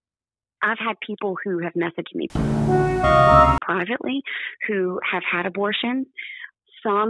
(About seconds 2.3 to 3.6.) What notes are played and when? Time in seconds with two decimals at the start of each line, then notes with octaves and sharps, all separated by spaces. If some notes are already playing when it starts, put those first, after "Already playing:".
2.35 A1 D3 A3
2.64 F#4
3.03 C2 E3 D#5 F5 C#6
3.27 C#2 C3 A#5 E6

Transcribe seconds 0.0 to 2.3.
I've had people who have messaged me